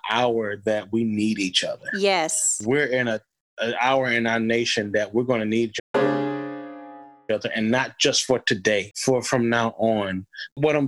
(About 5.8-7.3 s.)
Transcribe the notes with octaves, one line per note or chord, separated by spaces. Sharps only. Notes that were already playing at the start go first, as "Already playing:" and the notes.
C#3 C#4 D4 G#4 C5